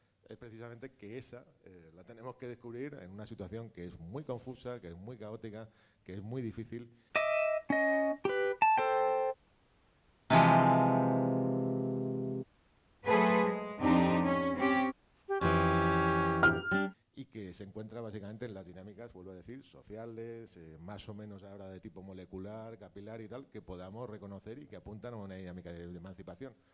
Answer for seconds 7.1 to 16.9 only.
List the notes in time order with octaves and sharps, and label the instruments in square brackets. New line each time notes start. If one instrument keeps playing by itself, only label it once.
[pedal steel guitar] D#5 E5 D6
C#4 D#5
G4 B4
A5
A4 C5 G5
[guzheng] C3 E3 F3 G#3
[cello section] F#3 A3 G#4 A4 B4 C5
G#3
F2 C4 D4 D#4 G4
C#4
C4 C#4 G4
[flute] G4
[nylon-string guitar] F2 E3 [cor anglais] C#4 [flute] G4
[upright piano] F6
[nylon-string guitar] G3 D4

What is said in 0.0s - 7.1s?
es precisamente que esa eh, la tenemos que descubrir en una situación que es muy confusa, que es muy caótica, que es muy difícil